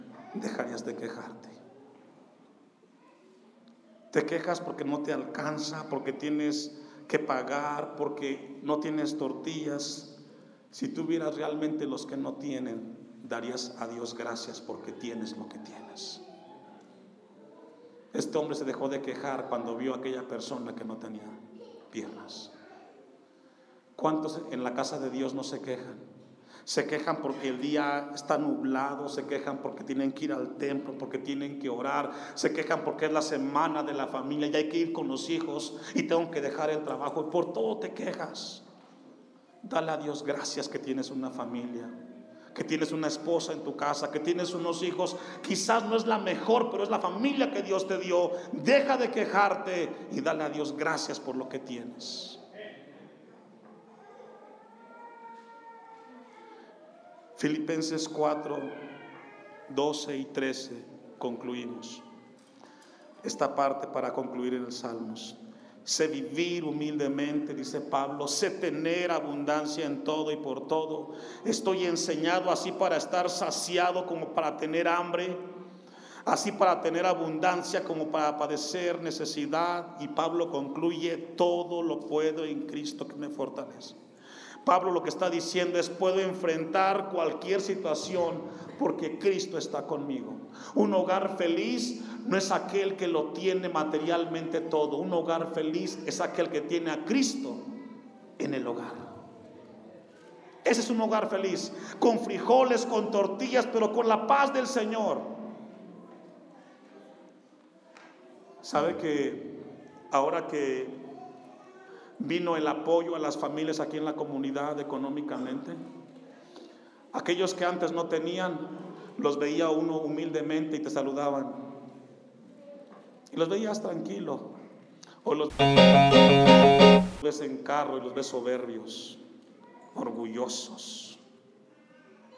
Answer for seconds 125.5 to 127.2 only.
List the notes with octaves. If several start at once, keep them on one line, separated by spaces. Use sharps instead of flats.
C#3
F#3 C4 D#4 G#4
C#3
F#3 C4 D#4 G#4
C#3
F#3 C4 D#4 G#4
C#3
F#3 C4 D#4 G#4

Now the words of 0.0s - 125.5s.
dejarías de quejarte. Te quejas porque no te alcanza, porque tienes que pagar, porque no tienes tortillas. Si tú vieras realmente los que no tienen, darías a Dios gracias porque tienes lo que tienes. Este hombre se dejó de quejar cuando vio a aquella persona que no tenía piernas. ¿Cuántos en la casa de Dios no se quejan? Se quejan porque el día está nublado, se quejan porque tienen que ir al templo, porque tienen que orar, se quejan porque es la semana de la familia y hay que ir con los hijos y tengo que dejar el trabajo y por todo te quejas. Dale a Dios gracias que tienes una familia, que tienes una esposa en tu casa, que tienes unos hijos. Quizás no es la mejor, pero es la familia que Dios te dio. Deja de quejarte y dale a Dios gracias por lo que tienes. Filipenses 4, 12 y 13 concluimos. Esta parte para concluir en el Salmos. Sé vivir humildemente, dice Pablo, sé tener abundancia en todo y por todo. Estoy enseñado así para estar saciado como para tener hambre, así para tener abundancia como para padecer necesidad. Y Pablo concluye, todo lo puedo en Cristo que me fortalece. Pablo lo que está diciendo es, puedo enfrentar cualquier situación porque Cristo está conmigo. Un hogar feliz no es aquel que lo tiene materialmente todo. Un hogar feliz es aquel que tiene a Cristo en el hogar. Ese es un hogar feliz, con frijoles, con tortillas, pero con la paz del Señor. ¿Sabe que ahora que vino el apoyo a las familias aquí en la comunidad económicamente. Aquellos que antes no tenían, los veía uno humildemente y te saludaban. Y los veías tranquilo. Hoy los